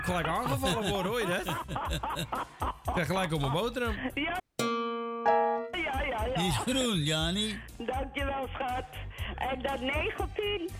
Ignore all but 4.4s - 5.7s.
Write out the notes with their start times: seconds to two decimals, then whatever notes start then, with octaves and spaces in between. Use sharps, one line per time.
4.59 A#3
5.26 A#4 E5 G#5